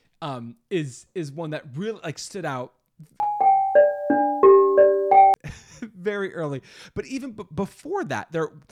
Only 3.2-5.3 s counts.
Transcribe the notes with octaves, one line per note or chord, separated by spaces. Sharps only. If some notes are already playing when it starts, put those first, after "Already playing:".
Already playing: G#5
G5
D5
D4
G4
D5
G5